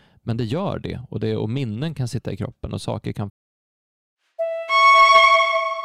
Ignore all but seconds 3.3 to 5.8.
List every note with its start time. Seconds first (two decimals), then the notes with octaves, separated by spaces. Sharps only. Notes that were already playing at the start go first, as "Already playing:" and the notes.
4.39 E5
4.69 C#6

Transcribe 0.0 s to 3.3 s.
men det gör det och, det och minnen kan sitta i kroppen och saker kan